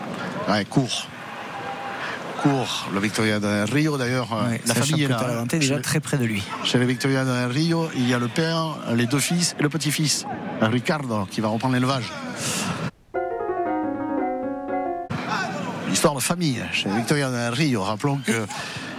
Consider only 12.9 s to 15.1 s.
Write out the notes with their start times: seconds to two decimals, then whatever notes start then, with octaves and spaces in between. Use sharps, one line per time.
13.14 F4 F#4 C5 F#5
13.31 A#4
13.39 G#4
13.48 F#4
13.57 F4
13.65 D#4 F#4 C5 F#5
13.83 C#4
13.95 C#4
14.00 D#4
14.09 C#4
14.17 C4 F#4 C5 F#5
14.43 C#4
14.68 C#4 F#4 C5 F#5
14.85 F4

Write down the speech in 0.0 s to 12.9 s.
Ouais, court. Court, le Victoria de Rio d'ailleurs. euh, Ouais, la famille est là. Hein. déjà Chez- très près de lui. chez les Victoria de Rio, il y a le père, les deux fils et le petit-fils, Ricardo, qui va reprendre l'élevage.